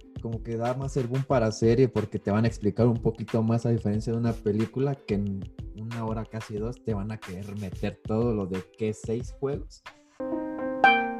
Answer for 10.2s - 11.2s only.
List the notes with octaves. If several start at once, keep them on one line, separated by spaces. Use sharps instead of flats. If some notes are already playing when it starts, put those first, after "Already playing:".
Already playing: C4 D#4
D#4
C4
A#3 G5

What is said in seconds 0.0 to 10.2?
como que da más el boom para serie porque te van a explicar un poquito más a diferencia de una película que en una hora casi dos te van a querer meter todo lo de que seis juegos